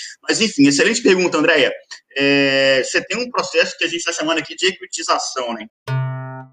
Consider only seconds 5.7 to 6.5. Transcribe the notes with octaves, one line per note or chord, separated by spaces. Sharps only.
C3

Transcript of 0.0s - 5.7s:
Mas, enfim, excelente pergunta, Andréia. É, você tem um processo que a gente está chamando aqui de equitização, né?